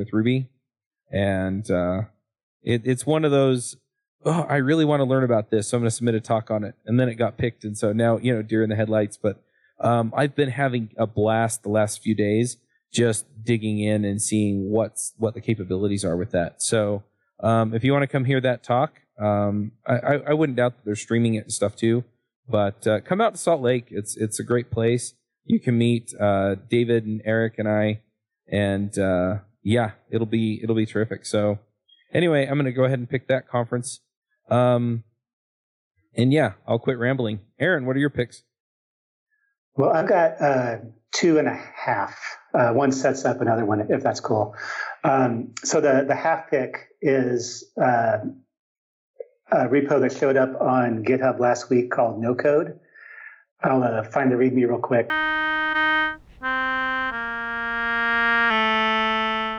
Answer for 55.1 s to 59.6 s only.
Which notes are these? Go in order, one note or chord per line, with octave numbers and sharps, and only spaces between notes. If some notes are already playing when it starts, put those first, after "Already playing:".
Already playing: D#4
D#4
C4
A#3
A3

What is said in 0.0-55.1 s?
with Ruby, and uh, it, it's one of those. Oh, I really want to learn about this, so I'm going to submit a talk on it. And then it got picked, and so now you know, deer in the headlights. But um, I've been having a blast the last few days just digging in and seeing what's what the capabilities are with that. So um, if you want to come hear that talk, um, I, I, wouldn't doubt that they're streaming it and stuff too. But uh, come out to Salt Lake. It's it's a great place. You can meet uh, David and Eric and I, and uh, yeah, it'll be it'll be terrific. So anyway, I'm going to go ahead and pick that conference. Um, and yeah, I'll quit rambling. Aaron, what are your picks? Well, I've got uh, two and a half. Uh, one sets up another one, if that's cool. Um, so the the half pick is uh, a repo that showed up on GitHub last week called No Code. I'll uh, find the README real quick.